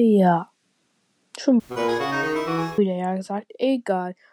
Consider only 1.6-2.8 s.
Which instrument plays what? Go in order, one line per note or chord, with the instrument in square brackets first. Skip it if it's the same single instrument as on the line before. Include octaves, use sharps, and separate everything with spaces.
[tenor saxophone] B2
[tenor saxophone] A#2 [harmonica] B4
[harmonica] G#4
[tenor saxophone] C#3 [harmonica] F#4
[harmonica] D#4
[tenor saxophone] D#3 [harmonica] D#4
[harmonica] E4
[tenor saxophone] E3 [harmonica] F#4
[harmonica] G#4